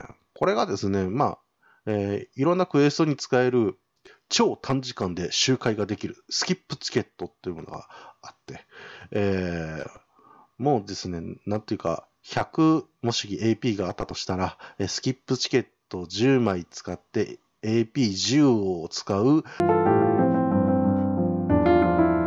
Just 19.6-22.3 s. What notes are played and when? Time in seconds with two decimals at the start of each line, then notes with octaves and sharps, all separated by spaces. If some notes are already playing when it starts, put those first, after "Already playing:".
Already playing: G2 E3 F4
19.69 A4
19.86 A2 G4
20.02 F4
20.18 F3 C4
20.34 C4
20.51 G2 C4
20.68 C4
20.84 G2
21.17 F3
21.49 E2 D4
21.66 F4
21.82 F3 F4
21.98 E4